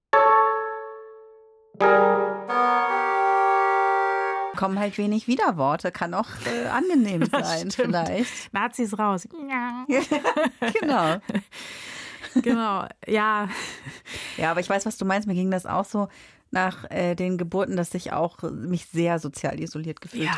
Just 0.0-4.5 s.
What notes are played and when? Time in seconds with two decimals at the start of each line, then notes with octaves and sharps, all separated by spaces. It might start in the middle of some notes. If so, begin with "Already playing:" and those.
0.13 A4 C#5 A5
1.81 G3 G#4 A#4
2.49 B3 A#4 C#5
2.90 G4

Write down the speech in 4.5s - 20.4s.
Kommen halt wenig Widerworte, kann auch äh, angenehm sein vielleicht. Nazis raus. genau. genau, ja. Ja, aber ich weiß, was du meinst. Mir ging das auch so nach äh, den Geburten, dass ich auch mich sehr sozial isoliert gefühlt ja.